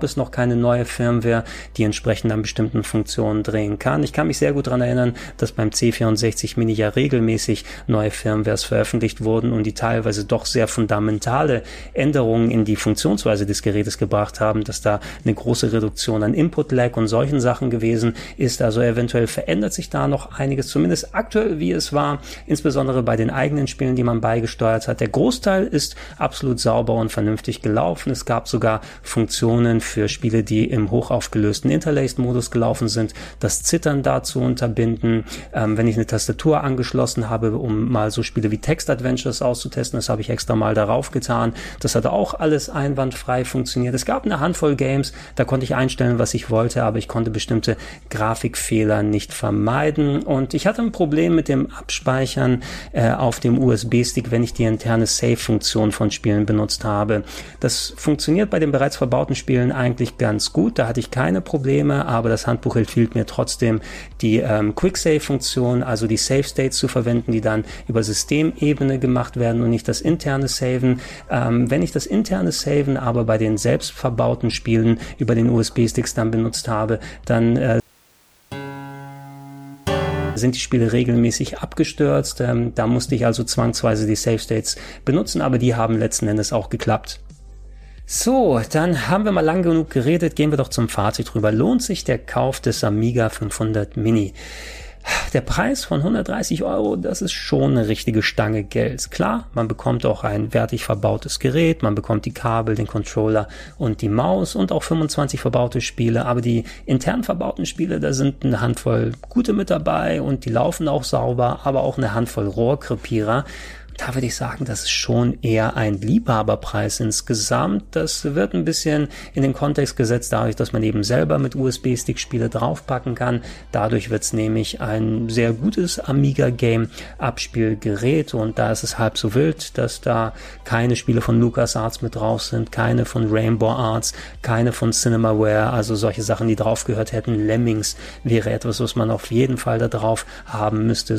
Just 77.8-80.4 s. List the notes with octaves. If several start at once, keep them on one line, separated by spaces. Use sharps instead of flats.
C#3
E2 D3 A3 D4 G4 C#5